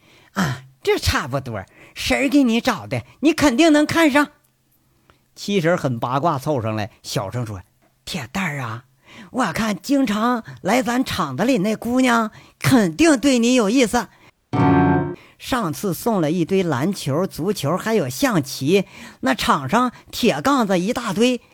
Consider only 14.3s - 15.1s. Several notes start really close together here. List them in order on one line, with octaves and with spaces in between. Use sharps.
D3 F#2 F3